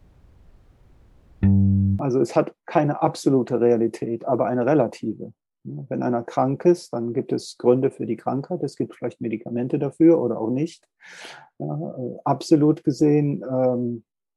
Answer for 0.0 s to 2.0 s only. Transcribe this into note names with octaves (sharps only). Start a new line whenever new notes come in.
G2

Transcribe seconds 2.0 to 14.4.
Also es hat keine absolute Realität, aber eine relative. Wenn einer krank ist, dann gibt es Gründe für die Krankheit. Es gibt vielleicht Medikamente dafür oder auch nicht. Ja, absolut gesehen, ähm,